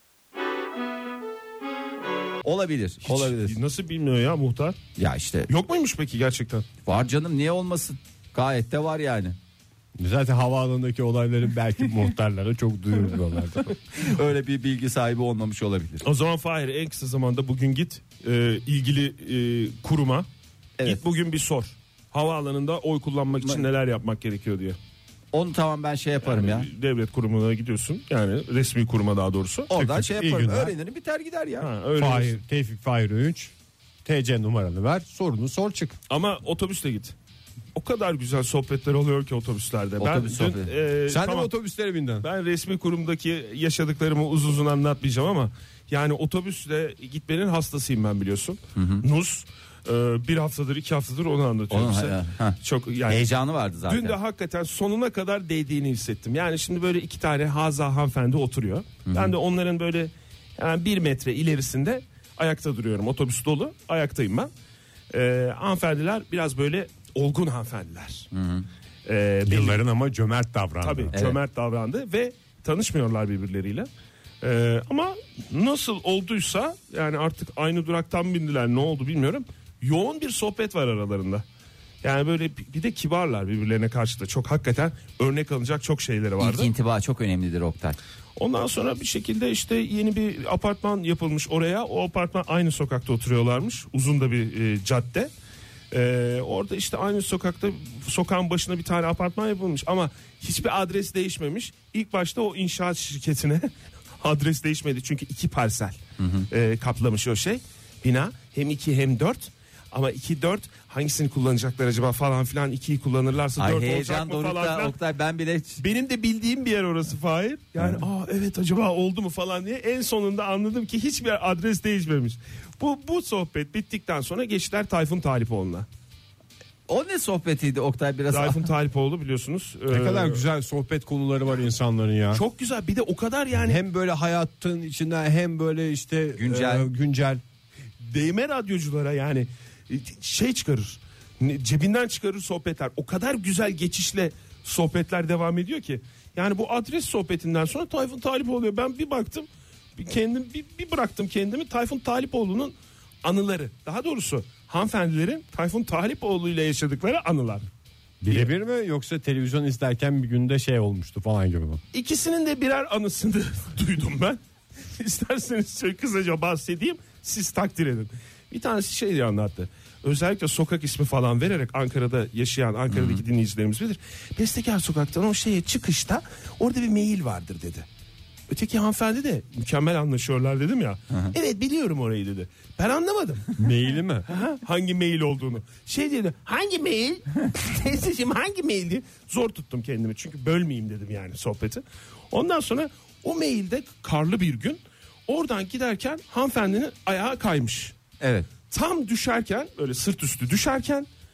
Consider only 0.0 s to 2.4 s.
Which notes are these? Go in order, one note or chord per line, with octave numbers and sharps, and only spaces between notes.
C#4 D#4 F#4 G4 A4 B4
B3 E5
A4
C4 C#4 G#4
D3 F#3 B4 C#5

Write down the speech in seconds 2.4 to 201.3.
Olabilir Hiç olabilir. Nasıl bilmiyor ya muhtar? Ya işte Yok muymuş peki gerçekten? var canım niye olmasın? Gayet de var yani. Zaten havaalanındaki olayların belki muhtarlara çok duyurmuyorlardı. Öyle bir bilgi sahibi olmamış olabilir. O zaman Fahir en kısa zamanda bugün git e, ilgili e, kuruma Evet. git bugün bir sor. Havaalanında oy kullanmak için neler yapmak gerekiyor diye. Onu tamam ben şey yaparım ya. Devlet kurumuna gidiyorsun. Yani resmi kuruma daha doğrusu. Oradan şey iyi yaparım. günler. Öğrenirim biter gider ya. Ha, öyle Fahir, Tevfik Fahir Öğünç. TC numaranı ver sorunu sor çık. Ama otobüsle git. O kadar güzel sohbetler oluyor ki otobüslerde. Otobüs ben dün, sohbeti. e, Sen de tamam, mi otobüslere bindin? ben resmi kurumdaki yaşadıklarımı uzun uzun anlatmayacağım ama yani otobüsle gitmenin hastasıyım ben biliyorsun. Nus e, bir haftadır iki haftadır onu anlatıyorum Onu- size. ha, ha. Çok yani Heyecanı vardı zaten. Dün de hakikaten sonuna kadar değdiğini hissettim. Yani şimdi böyle iki tane haza hanımefendi oturuyor. Ben de onların böyle yani bir metre ilerisinde ayakta duruyorum. Otobüs dolu ayaktayım ben. Ee, hanımefendiler biraz böyle olgun hanımefendiler. Ee, belli- Yılların ama cömert davrandı. Tabii Evet. cömert davrandı ve tanışmıyorlar birbirleriyle. Ee, ama nasıl olduysa yani artık aynı duraktan bindiler ne oldu bilmiyorum. Yoğun bir sohbet var aralarında. Yani böyle bir- bir de kibarlar birbirlerine karşı da çok hakikaten örnek alınacak çok şeyleri vardı. İlk intiba çok önemlidir Oktay. Ondan sonra bir şekilde işte yeni bir apartman yapılmış oraya. O apartman aynı sokakta oturuyorlarmış. Uzun da bir e, cadde. Ee, orada işte aynı sokakta sokağın başına bir tane apartman yapılmış ama hiçbir adres değişmemiş. İlk başta o inşaat şirketine adres değişmedi çünkü iki parsel e, kaplamış o şey bina hem iki hem dört ama iki dört hangisini kullanacaklar acaba falan filan ikiyi kullanırlarsa Ay dört olacak mı falan filan. Oktay ben bile Benim de bildiğim bir yer orası Fahir. Yani aa evet acaba oldu mu falan diye en sonunda anladım ki hiçbir adres değişmemiş. Bu bu sohbet bittikten sonra geçtiler Tayfun Talipoğlu'na. o ne sohbetiydi Oktay biraz Tayfun Talipoğlu biliyorsunuz. Ne e, kadar güzel sohbet konuları var insanların ya. Çok güzel bir de o kadar yani hem böyle hayatın içinden hem böyle işte Güncel. e, güncel. değme radyoculara yani şey çıkarır. Cebinden çıkarır sohbetler. O kadar güzel geçişle sohbetler devam ediyor ki. Yani bu adres sohbetinden sonra Tayfun Talipoğlu ben bir baktım kendim bir, bir bıraktım kendimi Tayfun Talipoğlu'nun anıları. Daha doğrusu hanımefendilerin Tayfun Talipoğlu ile yaşadıkları anılar. Birebir mi yoksa televizyon izlerken bir günde şey olmuştu falan gibi mi? İkisinin de birer anısını duydum ben. İsterseniz şöyle kısaca bahsedeyim siz takdir edin. Bir tanesi şey diye anlattı. Özellikle sokak ismi falan vererek Ankara'da yaşayan Ankara'daki dinleyicilerimiz bilir. Bestekar sokaktan o şeye çıkışta orada bir mail vardır dedi. Öteki hanımefendi de mükemmel anlaşıyorlar dedim ya. Evet biliyorum orayı dedi. Ben anlamadım. Maili mi? Ha, hangi mail olduğunu. Şey dedi hangi mail? Teyzeciğim hangi maildi? Zor tuttum kendimi çünkü bölmeyeyim dedim yani sohbeti. Ondan sonra o mailde karlı bir gün oradan giderken hanımefendinin ayağı kaymış. Evet. Tam düşerken böyle sırt üstü düşerken